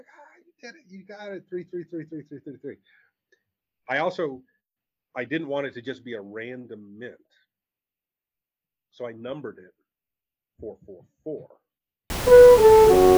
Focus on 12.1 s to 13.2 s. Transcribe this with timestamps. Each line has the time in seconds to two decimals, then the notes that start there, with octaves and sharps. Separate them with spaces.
12.28 B4
12.58 A4
12.87 F#2 F#4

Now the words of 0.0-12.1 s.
god, you did it! You got it! Three, three, three, three, three, three, three. I also, I didn't want it to just be a random mint, so I numbered it four, four, four